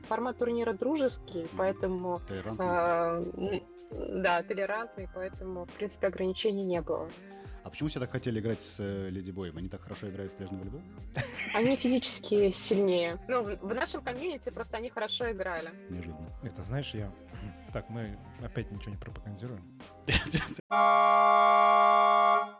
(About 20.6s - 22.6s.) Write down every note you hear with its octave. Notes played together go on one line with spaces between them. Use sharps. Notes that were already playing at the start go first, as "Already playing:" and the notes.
G#3 F5 C#6 D6